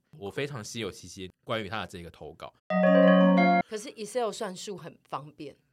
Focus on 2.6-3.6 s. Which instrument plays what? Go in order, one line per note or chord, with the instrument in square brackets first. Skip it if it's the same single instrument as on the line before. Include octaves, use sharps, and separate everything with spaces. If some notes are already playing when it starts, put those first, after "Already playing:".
[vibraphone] F#3 [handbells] D#5
[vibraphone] C#4 [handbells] C#5
[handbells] C5
[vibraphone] F#3 [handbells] C#5
[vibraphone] A#3
[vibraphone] F4 [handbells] F5